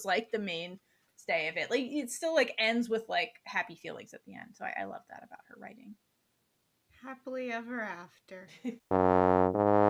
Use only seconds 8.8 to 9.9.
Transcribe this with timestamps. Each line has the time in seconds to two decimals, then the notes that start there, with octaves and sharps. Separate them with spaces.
8.91 F#2
9.54 G#2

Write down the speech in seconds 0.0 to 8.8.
like the main stay of it. Like it still like ends with like happy feelings at the end. So I, I love that about her writing. Happily ever after.